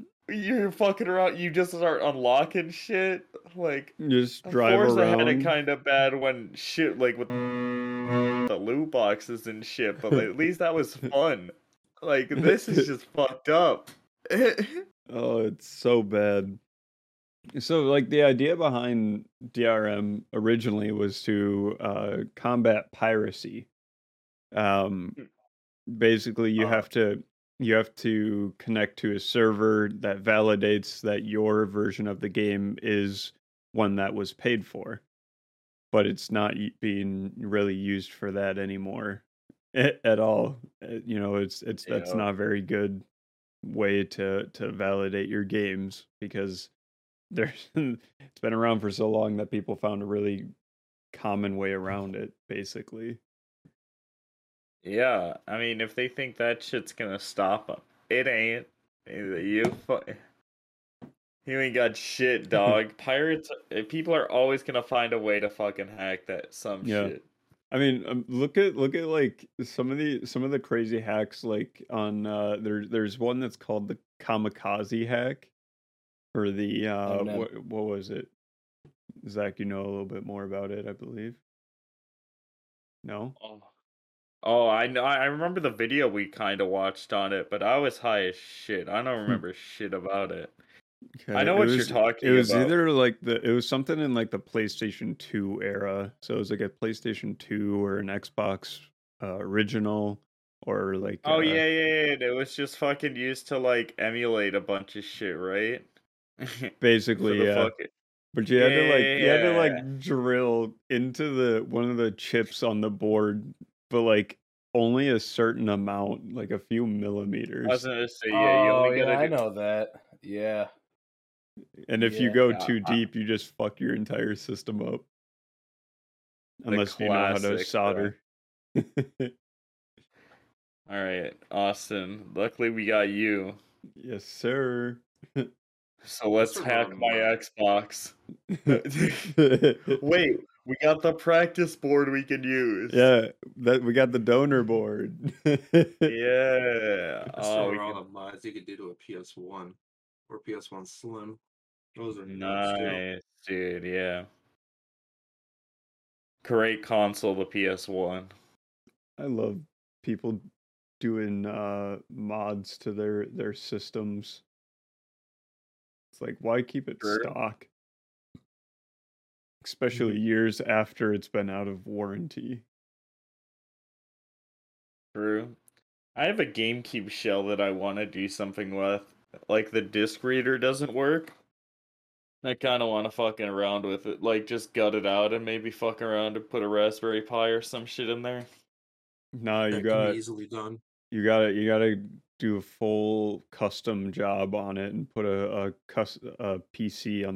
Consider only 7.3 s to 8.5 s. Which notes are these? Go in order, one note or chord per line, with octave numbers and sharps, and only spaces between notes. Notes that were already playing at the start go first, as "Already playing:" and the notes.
Already playing: B2
B2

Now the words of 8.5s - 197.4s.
the loot boxes and shit, but like, at least that was fun. Like this is just fucked up. Oh, it's so bad. So, like, the idea behind DRM originally was to uh, combat piracy. Um, basically, you Uh-huh. have to you have to connect to a server that validates that your version of the game is one that was paid for, but it's not being really used for that anymore at all. Uh, You know, it's it's that's Yeah. not a very good way to to validate your games because there's it's been around for so long that people found a really common way around it basically yeah, I mean, if they think that shit's gonna stop them, it ain't. You fu- You ain't got shit, dog. Pirates. eh, People are always gonna find a way to fucking hack that some Yeah. shit. I mean, um, look at look at like some of the some of the crazy hacks. Like on uh, there there's one that's called the kamikaze hack for the uh, Oh, no. what what was it? Zach, you know a little bit more about it, I believe. No. Oh. Oh, I know. I remember the video we kind of watched on it, but I was high as shit. I don't remember shit about it. I know what you're talking It was about. either like the it was something in like the PlayStation 2 era. So it was like a PlayStation 2 or an Xbox uh, original or like Oh uh, yeah, yeah, yeah. It was just fucking used to like emulate a bunch of shit, right? Basically yeah. fucking- But you had to like you had to like drill into the one of the chips on the board, but like only a certain amount, like a few millimeters. I was gonna say, yeah, you oh, only yeah, gotta I do- know that. Yeah. and if you go yeah, too I- deep, you just fuck your entire system up. Unless you know how to solder. All right, Austin. Luckily, we got you. yes, sir. So let's hack my. Xbox. Wait, we got the practice board we can use. yeah, that we got the donor board. Yeah. I Oh, saw we all can- the mods you could do to a PS1 or PS1 Slim. Those are nuts, too. nice, dude. Yeah. Great console, the PS1. I love people doing uh mods to their their systems. It's like why keep it True. stock? Especially mm-hmm. years after it's been out of warranty. True. I have a GameCube shell that I want to do something with. Like the disc reader doesn't work. I kind of want to fucking around with it. Like just gut it out and maybe fuck around and put a Raspberry Pi or some shit in there. Nah, you got be easily done. you got to you got to do a full custom job on it and put a a, cus- a PC on